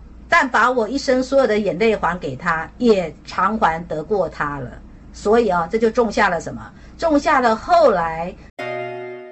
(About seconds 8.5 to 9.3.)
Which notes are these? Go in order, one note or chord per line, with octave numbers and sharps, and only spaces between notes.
B2 F#4 D#5 F5